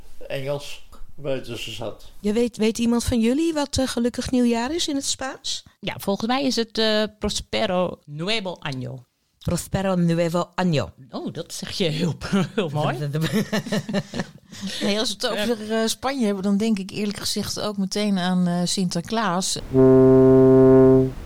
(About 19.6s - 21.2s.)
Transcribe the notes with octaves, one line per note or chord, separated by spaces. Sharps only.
C3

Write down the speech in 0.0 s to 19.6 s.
Engels weten ze zat. Je weet, weet iemand van jullie wat eh, gelukkig nieuwjaar is in het Spaans? Ja, volgens mij is het eh, Prospero Nuevo Año. Prospero Nuevo Año. Oh, dat zeg je heel, heel mooi. Nee, als we het over eh, Spanje hebben, dan denk ik eerlijk gezegd ook meteen aan eh, Sinterklaas.